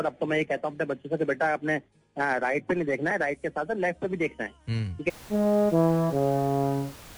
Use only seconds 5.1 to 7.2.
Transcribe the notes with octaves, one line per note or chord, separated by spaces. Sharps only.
G#3
E3
C#3